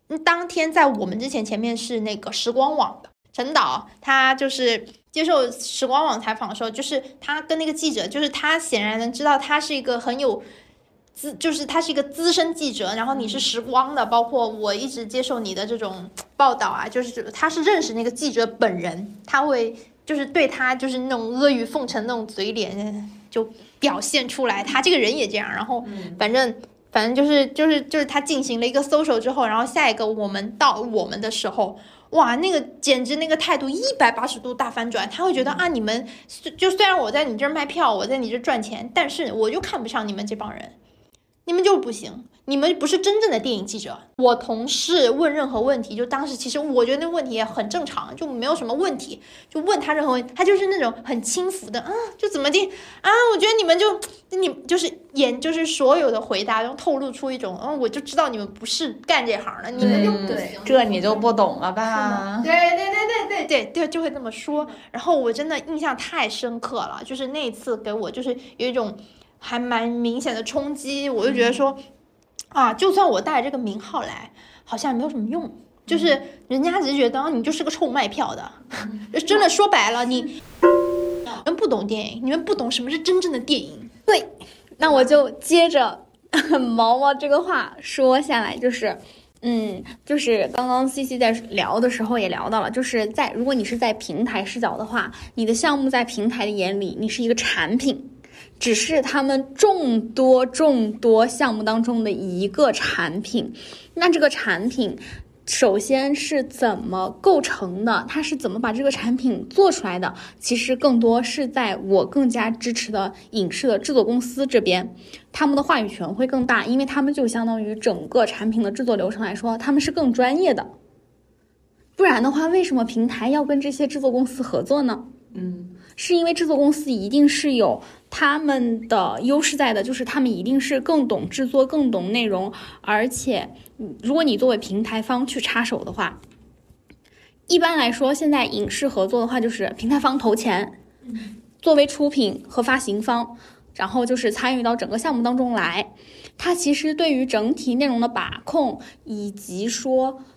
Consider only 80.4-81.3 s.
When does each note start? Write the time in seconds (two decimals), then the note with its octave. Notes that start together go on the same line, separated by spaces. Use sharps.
80.63 F4 F#4 B4 C5 D5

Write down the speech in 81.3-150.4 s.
们不懂电影，你们不懂什么是真正的电影。对，那我就接着毛毛这个话说下来，就是，嗯，就是刚刚 C C 在聊的时候也聊到了，就是在如果你是在平台视角的话，你的项目在平台的眼里，你是一个产品。只是他们众多众多项目当中的一个产品。那这个产品。首先是怎么构成的？它是怎么把这个产品做出来的？其实更多是在我更加支持的影视的制作公司这边，他们的话语权会更大，因为他们就相当于整个产品的制作流程来说，他们是更专业的。不然的话，为什么平台要跟这些制作公司合作呢？嗯，是因为制作公司一定是有他们的优势在的，就是他们一定是更懂制作、更懂内容，而且，如果你作为平台方去插手的话，一般来说，现在影视合作的话，就是平台方投钱，作为出品和发行方，然后就是参与到整个项目当中来，它其实对于整体内容的把控以及说。